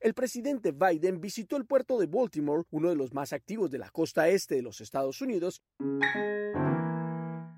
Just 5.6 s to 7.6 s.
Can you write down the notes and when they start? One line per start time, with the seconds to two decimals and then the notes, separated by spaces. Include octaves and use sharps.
5.80 C#3
6.01 G#5 G#6 A#6
6.14 G#3
6.53 G1 D3 F#3 C4 D4 E4
6.66 E3 A#3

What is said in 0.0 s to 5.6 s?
el presidente Biden visitó el puerto de Baltimore, uno de los más activos de la costa este de los Estados Unidos,